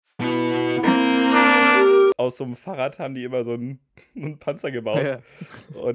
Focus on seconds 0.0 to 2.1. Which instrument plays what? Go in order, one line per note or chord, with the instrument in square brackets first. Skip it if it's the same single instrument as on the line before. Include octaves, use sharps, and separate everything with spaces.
[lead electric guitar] B2 B3 [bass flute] E4
[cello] A#3 C4 [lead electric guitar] A#4
[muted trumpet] D4
[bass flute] G4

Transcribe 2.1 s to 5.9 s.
aus so einem Fahrrad haben die immer so einen, einen Panzer gebaut. Ja. Und